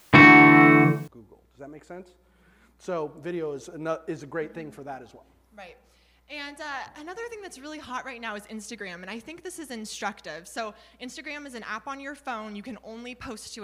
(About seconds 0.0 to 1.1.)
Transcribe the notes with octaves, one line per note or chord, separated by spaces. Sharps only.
D3 E3 A3 F#4